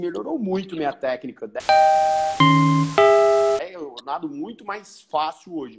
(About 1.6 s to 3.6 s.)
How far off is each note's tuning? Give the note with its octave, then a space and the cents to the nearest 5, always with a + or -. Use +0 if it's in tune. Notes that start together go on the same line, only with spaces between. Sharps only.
D#5 +0 G5 +0
D#3 +0 C#4 +10 C6 +0
G#4 -35 E5 +0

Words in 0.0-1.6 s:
melhorou muito minha técnica.